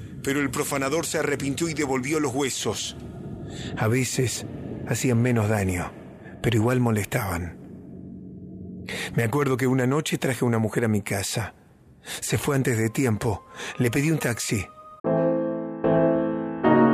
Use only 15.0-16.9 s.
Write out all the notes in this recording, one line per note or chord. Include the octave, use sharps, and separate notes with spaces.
E3 A3 C4
E3 A3 C4
C#3 F#3 A#3 D#4 F#4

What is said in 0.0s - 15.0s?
pero el profanador se arrepintió y devolvió los huesos. A veces hacían menos daño, pero igual molestaban. Me acuerdo que una noche traje a una mujer a mi casa. Se fue antes de tiempo. Le pedí un taxi.